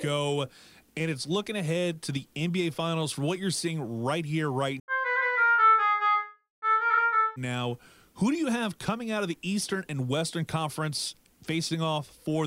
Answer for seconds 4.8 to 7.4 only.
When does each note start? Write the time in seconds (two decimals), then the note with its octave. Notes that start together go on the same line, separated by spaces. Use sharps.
4.89 C5
5.05 B4
5.16 C5
5.21 B4
5.37 A#4
5.58 A4
5.78 G#4
6.00 G#4
6.64 A4
6.80 A#4
6.91 A4
6.95 A#4
7.12 A4